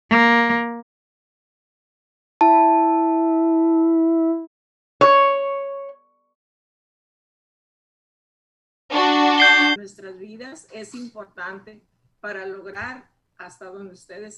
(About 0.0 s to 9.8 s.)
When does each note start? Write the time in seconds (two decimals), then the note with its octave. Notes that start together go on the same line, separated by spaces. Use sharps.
0.10 A#3
2.41 E4 A5
5.01 C#5
8.92 D4 F#4
9.38 G6 C7 G7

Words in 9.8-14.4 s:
nuestras vidas, es importante para lograr hasta donde ustedes